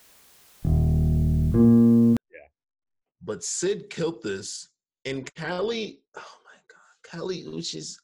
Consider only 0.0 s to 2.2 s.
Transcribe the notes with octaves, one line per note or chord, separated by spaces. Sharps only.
D#1
A#2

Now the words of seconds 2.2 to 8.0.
Yeah. But Syd killed this, and Kali. Oh my god, Kali Uchis.